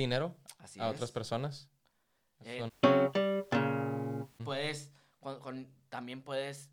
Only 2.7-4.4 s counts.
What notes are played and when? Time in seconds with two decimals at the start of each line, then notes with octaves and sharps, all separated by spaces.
2.83 C#3 F#3 C4 C#4
3.15 G3
3.52 A#2 C#3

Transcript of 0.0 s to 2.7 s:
dinero a otras personas. Eh,